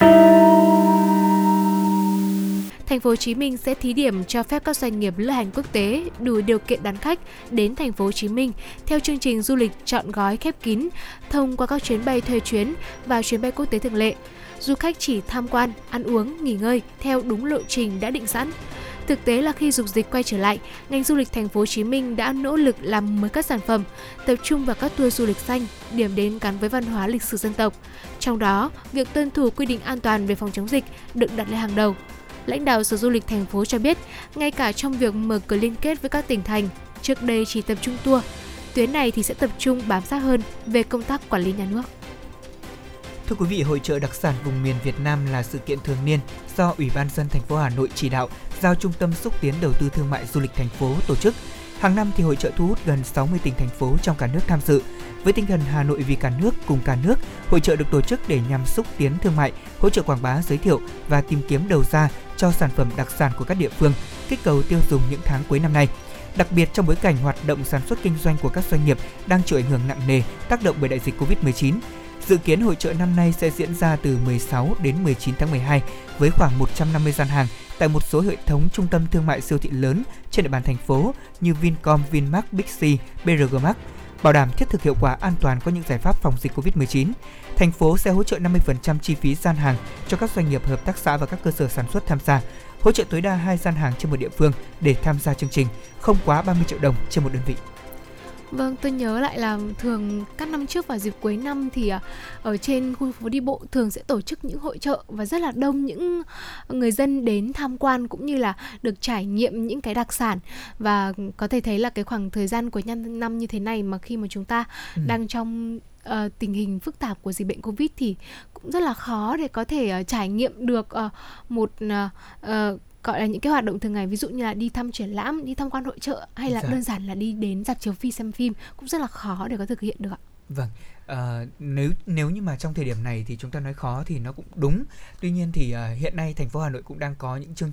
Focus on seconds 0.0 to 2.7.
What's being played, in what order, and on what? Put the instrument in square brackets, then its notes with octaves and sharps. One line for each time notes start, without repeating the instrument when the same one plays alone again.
[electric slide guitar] G3 D#4 [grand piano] E4 [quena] A#5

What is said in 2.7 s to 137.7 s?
thành phố Hồ Chí Minh sẽ thí điểm cho phép các doanh nghiệp lữ hành quốc tế đủ điều kiện đón khách đến thành phố Hồ Chí Minh theo chương trình du lịch chọn gói khép kín thông qua các chuyến bay thuê chuyến và chuyến bay quốc tế thường lệ. Du khách chỉ tham quan, ăn uống, nghỉ ngơi theo đúng lộ trình đã định sẵn. Thực tế là khi dục dịch quay trở lại, ngành du lịch thành phố Hồ Chí Minh đã nỗ lực làm mới các sản phẩm, tập trung vào các tour du lịch xanh, điểm đến gắn với văn hóa lịch sử dân tộc. Trong đó, việc tuân thủ quy định an toàn về phòng chống dịch được đặt lên hàng đầu. Lãnh đạo Sở Du lịch thành phố cho biết, ngay cả trong việc mở cửa liên kết với các tỉnh thành, trước đây chỉ tập trung tour, tuyến này thì sẽ tập trung bám sát hơn về công tác quản lý nhà nước. Thưa quý vị, hội trợ đặc sản vùng miền Việt Nam là sự kiện thường niên do Ủy ban dân thành phố Hà Nội chỉ đạo giao Trung tâm xúc tiến đầu tư thương mại du lịch thành phố tổ chức. Hàng năm thì hội trợ thu hút gần 60 tỉnh thành phố trong cả nước tham dự. Với tinh thần Hà Nội vì cả nước cùng cả nước, hội trợ được tổ chức để nhằm xúc tiến thương mại, hỗ trợ quảng bá, giới thiệu và tìm kiếm đầu ra cho sản phẩm đặc sản của các địa phương, kích cầu tiêu dùng những tháng cuối năm nay. Đặc biệt trong bối cảnh hoạt động sản xuất kinh doanh của các doanh nghiệp đang chịu ảnh hưởng nặng nề tác động bởi đại dịch Covid-19, Dự kiến hội trợ năm nay sẽ diễn ra từ 16 đến 19 tháng 12 với khoảng 150 gian hàng tại một số hệ thống trung tâm thương mại siêu thị lớn trên địa bàn thành phố như Vincom, Vinmart, Big C, BRG Mart. Bảo đảm thiết thực hiệu quả an toàn có những giải pháp phòng dịch Covid-19. Thành phố sẽ hỗ trợ 50% chi phí gian hàng cho các doanh nghiệp hợp tác xã và các cơ sở sản xuất tham gia, hỗ trợ tối đa hai gian hàng trên một địa phương để tham gia chương trình, không quá 30 triệu đồng trên một đơn vị. Vâng, tôi nhớ lại là thường các năm trước vào dịp cuối năm thì à, ở trên khu phố đi bộ thường sẽ tổ chức những hội trợ và rất là đông những người dân đến tham quan cũng như là được trải nghiệm những cái đặc sản và có thể thấy là cái khoảng thời gian của năm năm như thế này mà khi mà chúng ta ừ. đang trong uh, tình hình phức tạp của dịch bệnh covid thì cũng rất là khó để có thể uh, trải nghiệm được uh, một uh, uh, gọi là những cái hoạt động thường ngày ví dụ như là đi thăm triển lãm đi tham quan hội trợ hay là dạ. đơn giản là đi đến dạp chiếu phim xem phim cũng rất là khó để có thực hiện được ạ vâng uh, nếu nếu như mà trong thời điểm này thì chúng ta nói khó thì nó cũng đúng. Tuy nhiên thì uh, hiện nay thành phố Hà Nội cũng đang có những chương